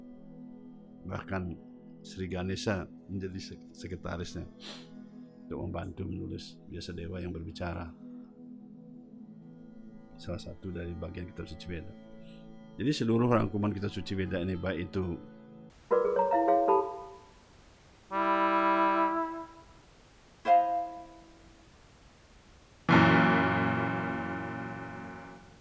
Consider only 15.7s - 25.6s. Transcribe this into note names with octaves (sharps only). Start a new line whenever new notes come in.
F4 F#4 A#4 B4 D5 D6
G#4
C#5 A#5
E4 F5 A#5
E4 F#4 G#4 C#5 F5
G4 A4 A5 B5
G3 E4
E4 C5 D#5 F5
F#2 A#2 E3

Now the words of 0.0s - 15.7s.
Bahkan Sri Ganesha menjadi sekretarisnya untuk membantu menulis biasa dewa yang berbicara. Salah satu dari bagian kitab suci Weda. Jadi seluruh rangkuman kitab suci Weda ini baik itu